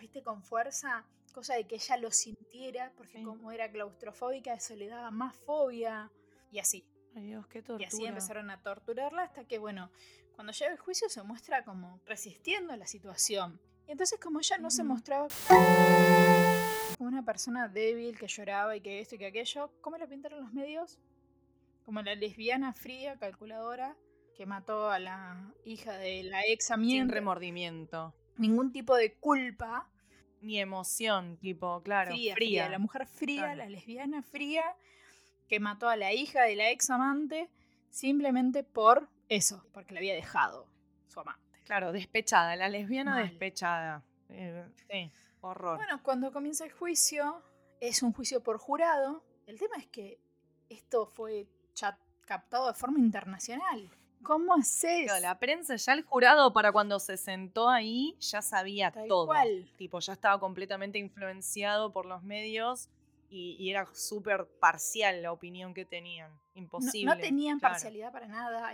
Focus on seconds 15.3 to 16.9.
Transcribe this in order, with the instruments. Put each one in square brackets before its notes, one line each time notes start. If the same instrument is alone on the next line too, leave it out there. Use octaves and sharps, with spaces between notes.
[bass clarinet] F3 [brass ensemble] F#3 [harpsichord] F#4 A#5 B5 [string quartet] A4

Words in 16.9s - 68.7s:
como una persona débil, que lloraba y que esto y que aquello, ¿cómo la pintaron los medios? Como la lesbiana fría, calculadora, que mató a la hija de la ex Sin amiga. remordimiento. Ningún tipo de culpa. Ni emoción, tipo, claro, fría, fría. fría. La mujer fría, Claro. la lesbiana fría, que mató a la hija de la ex amante simplemente por eso, porque la había dejado su amante. Claro, despechada, la lesbiana Mal. despechada. Eh, sí, horror. Bueno, cuando comienza el juicio, es un juicio por jurado. El tema es que esto fue captado de forma internacional. ¿Cómo haces? Claro, la prensa, ya el jurado para cuando se sentó ahí ya sabía Tal todo. cual. Tipo, ya estaba completamente influenciado por los medios y, y era súper parcial la opinión que tenían. Imposible. no tenían claro. parcialidad para nada,